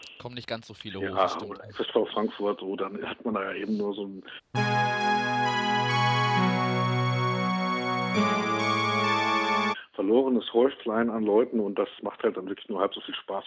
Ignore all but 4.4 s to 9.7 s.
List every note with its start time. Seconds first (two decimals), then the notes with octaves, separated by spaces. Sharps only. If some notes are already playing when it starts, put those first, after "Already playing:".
4.54 B2 G#3 G#5
4.99 G#5
5.45 B5
5.89 C#6
6.35 B2 F#3
8.14 A2 G#3 D6
8.59 C#6
9.03 A5